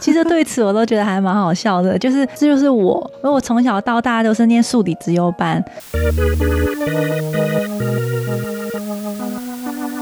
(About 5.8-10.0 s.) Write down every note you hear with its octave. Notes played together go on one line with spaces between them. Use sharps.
D#2 A#4 D5
G#4 B4
D4 G#4 B4
D5
D#3 B4 D#5
G#3 B4 D#5
B2 A#4
G#3
G#3
B3
D4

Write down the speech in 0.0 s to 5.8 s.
其实对此我都觉得还蛮好笑的，就是这就是我，因为我从小到大都是念数理资优班，